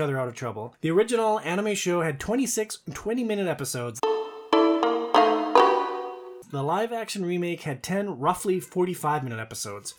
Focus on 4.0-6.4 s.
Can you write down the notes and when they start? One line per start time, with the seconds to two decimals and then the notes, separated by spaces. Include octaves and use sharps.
4.03 A4
4.53 E4 A4 D5
4.83 A#3
5.14 A3 D#4 F5
5.55 F#4 G4 B4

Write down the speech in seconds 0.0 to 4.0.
other out of trouble. The original anime show had 26 20-minute episodes.